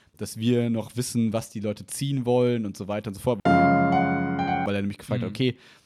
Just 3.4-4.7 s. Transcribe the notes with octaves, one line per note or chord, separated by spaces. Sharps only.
F#2 C#3 F3 G#3 F5
F#5
G5
F#5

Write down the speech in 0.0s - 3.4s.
dass wir noch wissen, was die Leute ziehen wollen und so weiter und so fort,